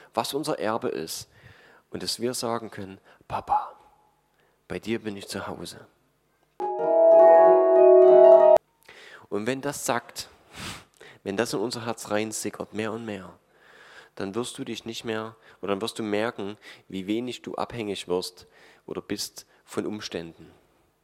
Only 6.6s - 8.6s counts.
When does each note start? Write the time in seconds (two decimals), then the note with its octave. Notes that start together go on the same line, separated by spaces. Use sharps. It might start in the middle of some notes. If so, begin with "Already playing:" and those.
Already playing: F#3 D#4 G#4
6.79 A#3 E4 A#4
7.11 G#4
7.19 F#4
7.27 B4
7.35 C#5
7.43 F#3 A#3 E4
7.75 D#5
8.02 F#5
8.08 G#3 D#4 E5
8.16 B5
8.24 A#5
8.32 E5
8.40 D#5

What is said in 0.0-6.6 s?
was unser Erbe ist. Und dass wir sagen können, Papa, bei dir bin ich zu Hause.